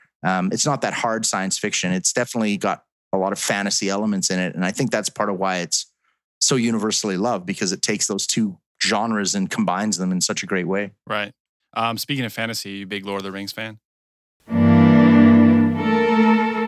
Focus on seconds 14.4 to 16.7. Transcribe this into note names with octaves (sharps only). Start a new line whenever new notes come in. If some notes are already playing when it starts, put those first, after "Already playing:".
G2 E3 A#3 D4
A3 A4 A#4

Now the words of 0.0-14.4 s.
Um, it's not that hard science fiction. It's definitely got a lot of fantasy elements in it, and I think that's part of why it's so universally loved because it takes those two genres and combines them in such a great way. Right. Um, speaking of fantasy, you big Lord of the Rings fan?